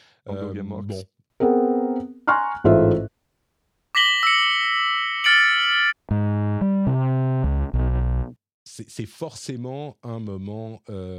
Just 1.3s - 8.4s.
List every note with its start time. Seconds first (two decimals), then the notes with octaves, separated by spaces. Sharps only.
1.40 B3 C4 G#4 A#4
2.28 G#5 A#5 C6 C#6 F6 F#6
2.64 A1 G#2 A3 F4 C5 E5
3.95 D6 A#6 B6 F#7 G7
4.23 E6 C#7
5.24 F6 A6 C#7 D7 F#7
6.11 G#2
6.61 G3
6.87 C3
7.44 C#2
7.74 B1